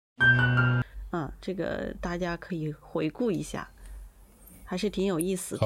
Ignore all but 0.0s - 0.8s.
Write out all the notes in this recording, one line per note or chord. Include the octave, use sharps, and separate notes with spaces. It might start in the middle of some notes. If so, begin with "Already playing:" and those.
B2 G6
F#6
F6